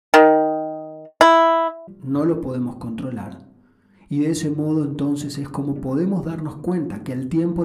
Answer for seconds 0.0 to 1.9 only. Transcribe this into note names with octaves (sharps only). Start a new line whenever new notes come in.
D#3
E4